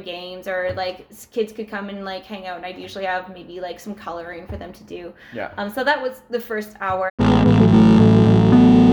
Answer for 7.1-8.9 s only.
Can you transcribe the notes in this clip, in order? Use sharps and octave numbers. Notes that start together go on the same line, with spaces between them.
A1 G#3 B3
A1
F#3 A3
A2
A1
A1
B3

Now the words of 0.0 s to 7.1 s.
games or like kids could come and like hang out and I'd usually have maybe like some coloring for them to do. Yeah. Um, so that was the first hour,